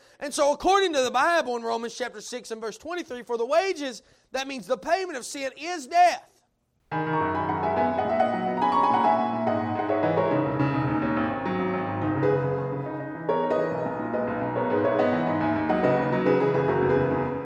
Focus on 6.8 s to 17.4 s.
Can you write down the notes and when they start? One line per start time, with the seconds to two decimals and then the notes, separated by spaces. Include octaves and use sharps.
6.91 D#3 G#5 B5
7.07 D#3
7.13 A#5 C#6
7.20 F#2
7.34 D#3 G#5 B5
7.49 F#2 F#5 A#5
7.63 G#3 E5 G#5
7.76 B3 E5 G#5
7.92 B3
7.98 D#5 F#5
8.05 A#2 E5
8.19 A#2 D#5 F#5
8.34 F#3
8.47 B3
8.57 A#5
8.61 C#4 G#5 B5
8.72 C#4 A#5 C#6
8.83 G#5 B5
8.90 A#2 F#5 A#5
9.04 A#2 E5 G#5
9.19 A#2
9.33 A#2
9.47 G#2 D#5 F#5
9.61 G#2
9.75 G#2 F#5
9.89 G#2 C#5 E5
10.03 E3 B4 D#5
10.17 G#3 A#4 C#5
10.25 E4
10.31 C#3 D#4
10.46 E1
10.60 C#3
10.74 E1 D#4
10.88 D#2 D#4
11.02 D#2 C#4
11.17 G#1
11.31 G#1
11.45 F#3
11.59 G#1
11.74 G#1
11.87 G#2
12.01 F#1 D#4
12.16 C#3
12.23 G#4 B4
12.30 F#1
12.43 F#1
12.58 F#1
12.72 C#3
12.86 D#4
13.00 D#4
13.15 E3
13.29 B3 A#4 C#5
13.43 D#4
13.50 B4 D#5
13.58 E3
13.71 B1
13.86 B1
14.00 A#2
14.13 G#3 B4 D#5
14.27 B1
14.41 B1
14.56 B3 A#4 C#5
14.70 G#2 G#4 B4
14.84 G#2 C#5 E5
14.99 B3 D#5 F#5
15.13 E3
15.27 G#2
15.41 D#2 E5 G#5
15.56 D#2
15.69 F#3 D#5 F#5
15.83 C#3 B4 D#5
15.97 D#2
16.12 F#3
16.25 C#3 G#4 B4
16.40 E3 G#4 B4
16.54 F#1 G#4 B4
16.68 F#1 F#4 A#4
16.82 E2
16.89 G#4 B4
16.96 C#3
17.11 E2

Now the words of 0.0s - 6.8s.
And so, according to the Bible in Romans chapter 6 and verse 23, for the wages, that means the payment of sin is death.